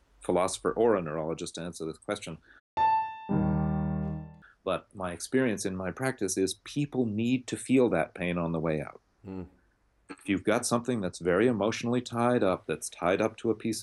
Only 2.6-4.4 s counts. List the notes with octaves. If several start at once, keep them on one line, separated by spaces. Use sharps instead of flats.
A5
D#2 D#3 G3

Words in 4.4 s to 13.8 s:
But my experience in my practice is people need to feel that pain on the way out. If you've got something that's very emotionally tied up, that's tied up to a piece